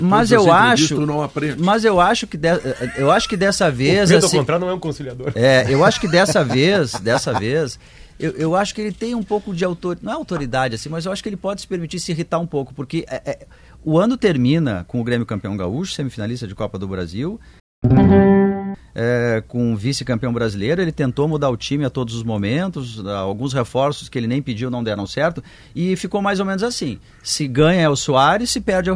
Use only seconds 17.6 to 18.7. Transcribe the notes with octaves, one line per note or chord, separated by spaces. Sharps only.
B2
C3
G3
F#2
G3